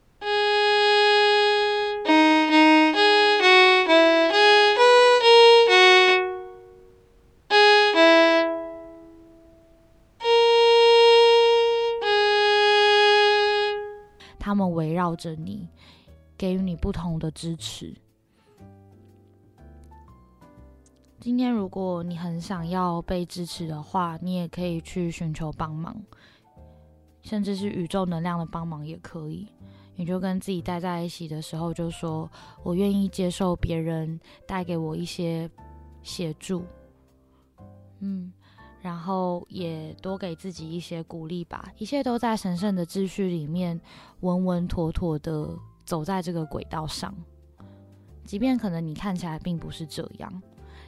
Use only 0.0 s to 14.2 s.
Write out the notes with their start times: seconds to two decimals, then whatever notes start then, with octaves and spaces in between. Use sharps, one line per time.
0.23 G#4
2.06 D#4
2.51 D#4
2.96 G#4
3.42 F#4
3.88 E4
4.32 G#4
4.78 B4
5.23 A#4
5.69 F#4
7.51 G#4
7.96 E4
10.22 A#4
12.04 G#4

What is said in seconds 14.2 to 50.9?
它们围绕着你，给予你不同的支持。今天如果你很想要被支持的话，你也可以去寻求帮忙，甚至是宇宙能量的帮忙也可以。你就跟自己待在一起的时候，就说我愿意接受别人带给我一些协助，嗯，然后也多给自己一些鼓励吧。一切都在神圣的秩序里面，稳稳妥妥的走在这个轨道上，即便可能你看起来并不是这样。